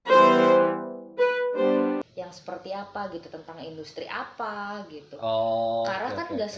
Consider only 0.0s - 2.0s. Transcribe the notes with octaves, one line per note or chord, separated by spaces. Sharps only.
E3 G3 B3 C5
B4
G3 B3 D4 C5